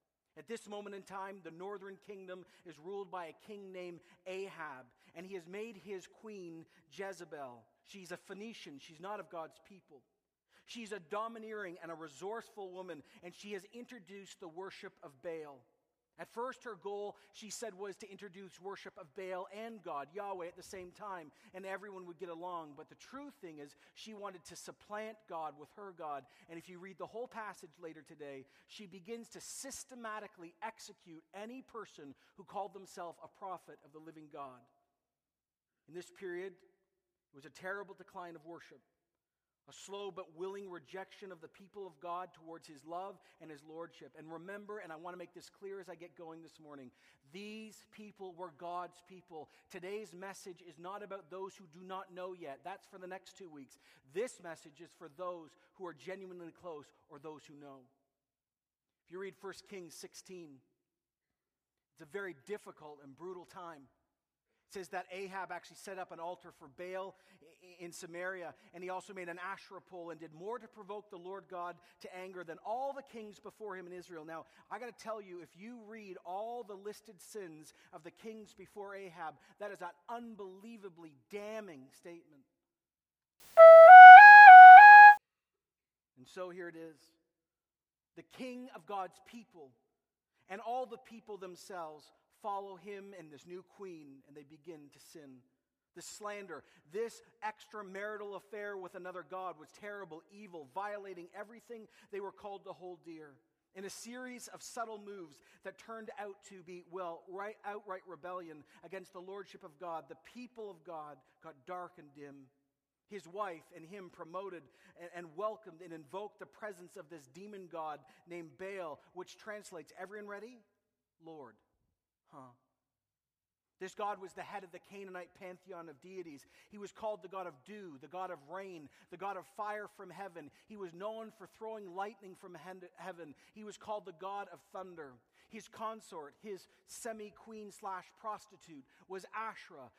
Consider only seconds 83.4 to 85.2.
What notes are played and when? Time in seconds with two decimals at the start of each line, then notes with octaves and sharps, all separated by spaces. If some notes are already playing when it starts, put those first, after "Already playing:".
83.58 E5
83.88 F#5
84.18 G#5
84.48 F#5
84.78 G#5